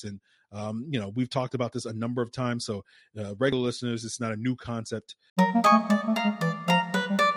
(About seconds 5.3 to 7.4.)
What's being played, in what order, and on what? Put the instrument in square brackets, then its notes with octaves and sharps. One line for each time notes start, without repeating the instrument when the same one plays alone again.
[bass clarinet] F#3 [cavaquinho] A#4
[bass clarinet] A#3
[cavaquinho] D#5 G#5 C#6
[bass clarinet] A3
[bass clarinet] G#3 [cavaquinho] D5
[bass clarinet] A3
[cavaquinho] F5 A#5
[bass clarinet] G#3
[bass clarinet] E3 [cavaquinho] D5
[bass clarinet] F3 [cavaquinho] F5 A#5
[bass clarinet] F#3 [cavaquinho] B4
[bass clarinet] G3
[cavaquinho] D5